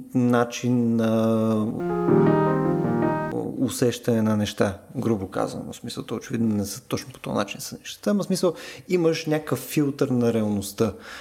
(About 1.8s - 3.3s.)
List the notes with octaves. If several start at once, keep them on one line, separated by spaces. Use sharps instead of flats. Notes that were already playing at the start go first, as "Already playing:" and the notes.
Already playing: F3
G#4
A#2 D#3 G3
D#4
C4
F3
A#2
D#4